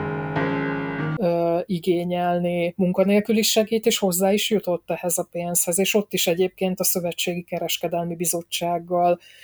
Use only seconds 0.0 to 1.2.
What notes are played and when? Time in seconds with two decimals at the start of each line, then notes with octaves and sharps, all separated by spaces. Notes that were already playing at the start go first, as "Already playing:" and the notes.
Already playing: F#1 F#2 D#3 G#3
0.36 G#1 F#2 F3 G#3
0.99 D#3 A#3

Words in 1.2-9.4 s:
igényelni munkanélküli segít, és hozzá is jutott ehhez a pénzhez, és ott is egyébként a Szövetségi Kereskedelmi Bizottsággal